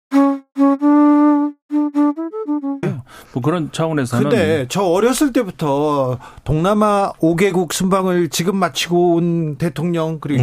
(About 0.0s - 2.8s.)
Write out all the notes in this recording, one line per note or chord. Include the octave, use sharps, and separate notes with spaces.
C#4
C#4
D4
D4
D4
E4
A4
D4
C#4